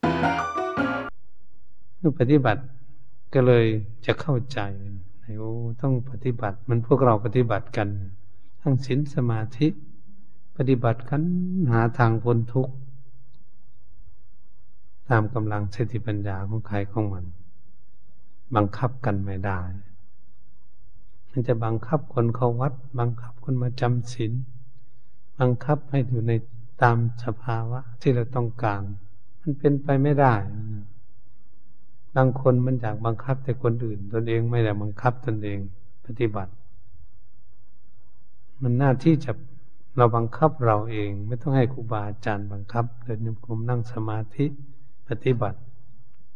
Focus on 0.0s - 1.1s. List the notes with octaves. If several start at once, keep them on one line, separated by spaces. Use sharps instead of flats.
E2 C3 E3 F4 B4
E2 C#4 F5 G5 A#5 F#6
D6
E4 F#4
A#1 C4 C#4 F6